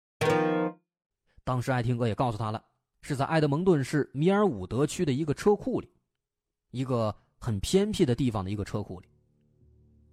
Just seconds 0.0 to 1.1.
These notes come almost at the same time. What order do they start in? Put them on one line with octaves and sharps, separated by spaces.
D#3 B3 F3